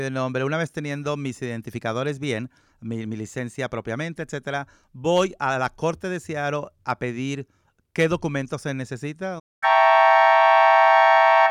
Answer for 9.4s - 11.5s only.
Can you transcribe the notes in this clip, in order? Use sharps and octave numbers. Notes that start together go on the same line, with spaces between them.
E5 G5 A5 A#5 C#6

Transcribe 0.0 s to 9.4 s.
de nombre. Una vez teniendo mis identificadores bien, mi, mi licencia propiamente, etcétera, voy a la corte de Seattle a pedir qué documentos se necesita,